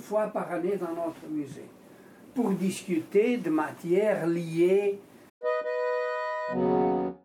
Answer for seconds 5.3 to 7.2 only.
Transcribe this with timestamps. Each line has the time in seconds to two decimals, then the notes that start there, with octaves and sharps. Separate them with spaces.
5.44 B4 D#5
5.64 B4 D#5
6.49 D#2 C#3 F#3 B3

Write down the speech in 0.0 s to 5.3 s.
fois par année dans notre musée pour discuter de matières liées